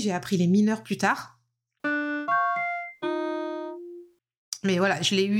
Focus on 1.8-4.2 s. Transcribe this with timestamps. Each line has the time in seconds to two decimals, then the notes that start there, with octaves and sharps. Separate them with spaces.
1.84 D4 F#6
2.28 F5 C#6 G6
2.56 C7
3.03 D#4 F4